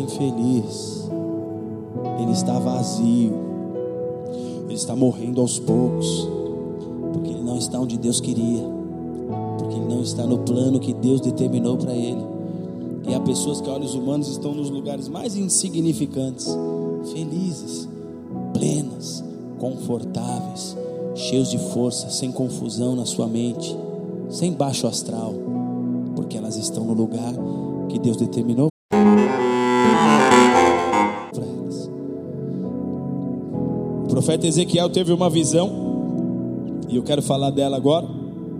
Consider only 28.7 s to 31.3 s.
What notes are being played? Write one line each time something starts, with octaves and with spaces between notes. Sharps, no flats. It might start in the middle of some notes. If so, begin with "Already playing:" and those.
F2 G#3
G#2
B2
C3
B2
A3
E3
D3
C3
B2 B3
F2
F2
G#2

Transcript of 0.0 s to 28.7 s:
infeliz ele está vazio, ele está morrendo aos poucos, porque ele não está onde Deus queria, porque ele não está no plano que Deus determinou para ele. E há pessoas que, olhos humanos, estão nos lugares mais insignificantes, felizes, plenas, confortáveis, cheios de força, sem confusão na sua mente, sem baixo astral, porque elas estão no lugar que Deus determinou